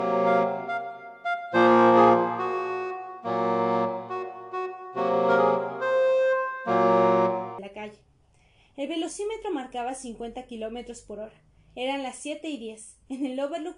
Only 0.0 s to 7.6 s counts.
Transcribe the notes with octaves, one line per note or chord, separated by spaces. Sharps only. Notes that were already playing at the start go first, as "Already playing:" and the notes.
Already playing: C3 F#3 A#3
F5
F5
F5
A#2 F3 A#3 C5
G#4
F#4
A#2 F#3 A#3
F#4
F#4
C3 F#3 A#3 F#4
A#4
G#4
C5
A#2 F#3 A#3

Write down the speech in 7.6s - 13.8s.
la calle. El velocímetro marcaba cincuenta kilómetros por hora. Eran las siete y diez. En el Overlook,